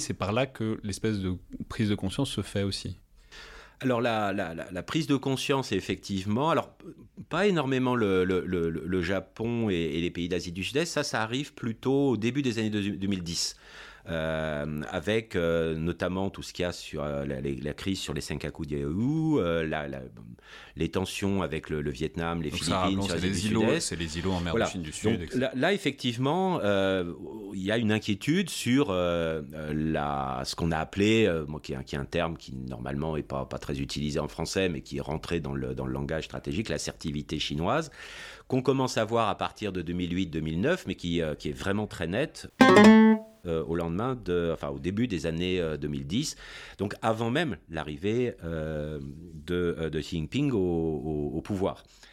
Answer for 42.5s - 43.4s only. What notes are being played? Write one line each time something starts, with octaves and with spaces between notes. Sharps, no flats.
C4
F#3
G#3
A3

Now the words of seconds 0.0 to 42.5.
c'est par là que l'espèce de prise de conscience se fait aussi. Alors la, prise de conscience, effectivement, alors pas énormément le, Japon et, et, les pays d'Asie du Sud-Est, ça, ça arrive plutôt au début des années 2010. Euh, avec euh, notamment tout ce qu'il y a sur euh, la, crise sur les Senkaku Diaoyu, la, les tensions avec le, Vietnam, les Philippines, c'est les, îlots, c'est les îlots en mer de Chine du Sud. là, effectivement, il y a une inquiétude sur la, ce qu'on a appelé, moi, qui est, qui est, un terme qui normalement est pas, pas très utilisé en français, mais qui est rentré dans le, dans le langage stratégique, l'assertivité chinoise, qu'on commence à voir à partir de 2008-2009, mais qui, qui est vraiment très nette